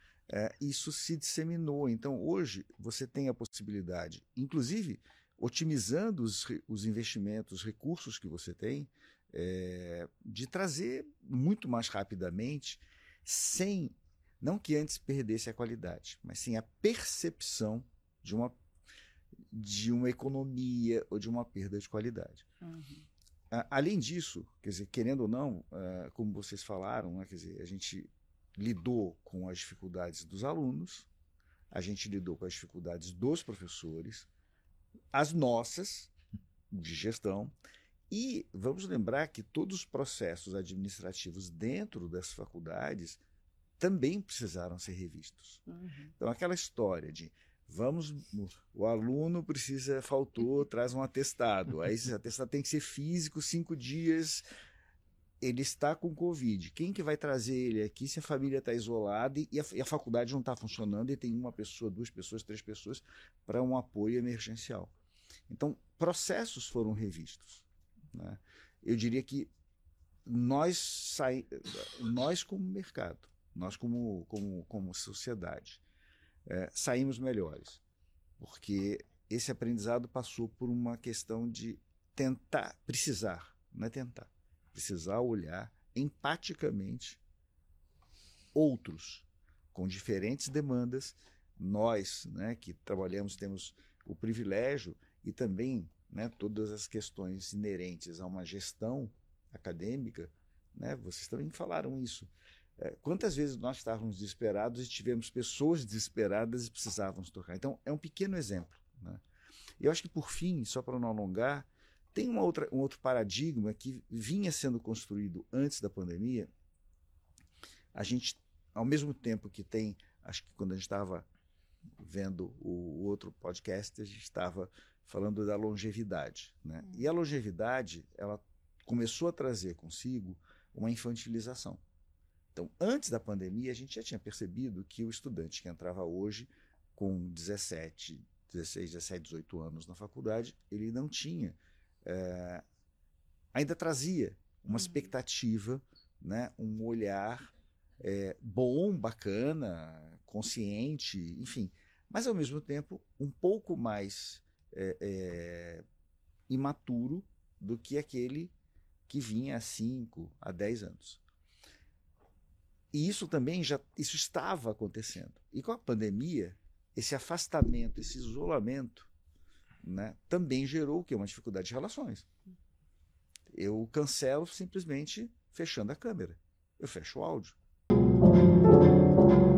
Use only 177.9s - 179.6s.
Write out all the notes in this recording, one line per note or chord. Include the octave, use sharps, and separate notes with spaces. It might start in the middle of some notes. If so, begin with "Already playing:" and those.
Already playing: C#2 B2 F#3 G#4
G#1 F#2 F3
A4
F2 D3 F#3 G#4
C#2 C#3 F#3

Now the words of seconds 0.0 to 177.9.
é, isso se disseminou. Então, hoje, você tem a possibilidade, inclusive otimizando os, os investimentos, os recursos que você tem, é, de trazer muito mais rapidamente, sem, não que antes perdesse a qualidade, mas sem a percepção de uma, de uma economia ou de uma perda de qualidade. A- Além disso, quer dizer, querendo ou não, ah, como vocês falaram, né, quer dizer, a gente lidou com as dificuldades dos alunos, a gente lidou com as dificuldades dos professores, as nossas de gestão, e vamos lembrar que todos os processos administrativos dentro das faculdades também precisaram ser revistos. Então, aquela história de vamos, o aluno precisa, faltou, traz um atestado. Aí esse atestado tem que ser físico, cinco dias. Ele está com Covid. Quem que vai trazer ele aqui se a família está isolada e a, e a faculdade não está funcionando e tem uma pessoa, duas pessoas, três pessoas para um apoio emergencial? Então, processos foram revistos. Né? Eu diria que nós, sai, nós como mercado, nós como, como, como sociedade, é, saímos melhores, porque esse aprendizado passou por uma questão de tentar, precisar, não é tentar, precisar olhar empaticamente outros com diferentes demandas. Nós, né, que trabalhamos, temos o privilégio e também né, todas as questões inerentes a uma gestão acadêmica, né, vocês também falaram isso. É, quantas vezes nós estávamos desesperados e tivemos pessoas desesperadas e precisávamos tocar? Então, é um pequeno exemplo. Né? Eu acho que, por fim, só para não alongar, tem uma outra, um outro paradigma que vinha sendo construído antes da pandemia. A gente, ao mesmo tempo que tem, acho que quando a gente estava vendo o outro podcast, a gente estava falando da longevidade. Né? E a longevidade, ela começou a trazer consigo uma infantilização. Então, antes da pandemia, a gente já tinha percebido que o estudante que entrava hoje com 17, 16, 17, 18 anos na faculdade, ele não tinha, é, ainda trazia uma expectativa, né, um olhar é, bom, bacana, consciente, enfim, mas ao mesmo tempo um pouco mais é, é, imaturo do que aquele que vinha há 5, a 10 anos. E isso também já isso estava acontecendo. E com a pandemia, esse afastamento, esse isolamento, né, também gerou o quê? Uma dificuldade de relações. Eu cancelo simplesmente fechando a câmera. Eu fecho o áudio.